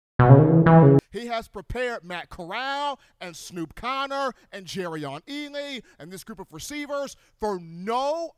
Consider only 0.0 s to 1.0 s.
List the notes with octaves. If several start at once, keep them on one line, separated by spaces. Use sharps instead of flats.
B2
C#3
D#3
E3
E3
C#3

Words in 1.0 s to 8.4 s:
He has prepared Matt Corral and Snoop Conner and Jerrion Ealy and this group of receivers for no